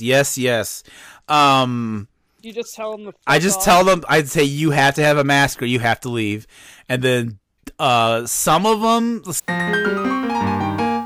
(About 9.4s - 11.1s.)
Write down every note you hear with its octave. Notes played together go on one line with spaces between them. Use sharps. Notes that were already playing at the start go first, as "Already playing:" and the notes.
F3 A#6
A#6
G#3
G6
G3 F6
D#6
C4
C#6
A#3
G#5
A#5
G2
G#5
D#3 G5
A#3 G#5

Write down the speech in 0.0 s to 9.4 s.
Yes, yes. Um, You just tell them the. I just off? tell them, I'd say you have to have a mask or you have to leave. And then uh, some of them,